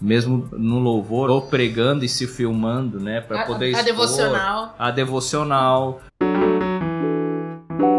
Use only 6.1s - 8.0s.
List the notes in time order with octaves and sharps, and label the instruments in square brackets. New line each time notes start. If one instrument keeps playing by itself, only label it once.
[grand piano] F#3 [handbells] D4 F#4 A4
[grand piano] G3
F#3 A3
F#3
E3
[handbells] D4 F#4 A4
[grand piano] E3
[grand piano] F#3 [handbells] D4 G4 B4 F#5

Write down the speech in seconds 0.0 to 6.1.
Mesmo no louvor, ou pregando e se filmando, né? Pra A- poder a expor devocional. a devocional.